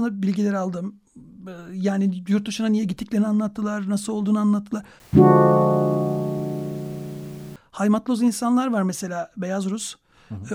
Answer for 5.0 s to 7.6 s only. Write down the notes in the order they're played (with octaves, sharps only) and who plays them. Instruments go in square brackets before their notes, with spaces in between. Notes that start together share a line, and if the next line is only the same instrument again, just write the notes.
[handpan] D3 F3 G#3 D4 F#4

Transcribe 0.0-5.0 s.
da bilgileri aldım. Ee, yani yurt dışına niye gittiklerini anlattılar. Nasıl olduğunu anlattılar.